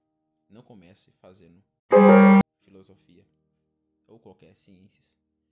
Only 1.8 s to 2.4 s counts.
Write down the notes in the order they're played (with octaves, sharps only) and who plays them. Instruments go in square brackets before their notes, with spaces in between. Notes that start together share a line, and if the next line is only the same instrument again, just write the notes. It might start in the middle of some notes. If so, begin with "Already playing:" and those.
[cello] G3 [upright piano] G#4 C5
[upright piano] A#4 C#5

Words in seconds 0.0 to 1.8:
Não comece fazendo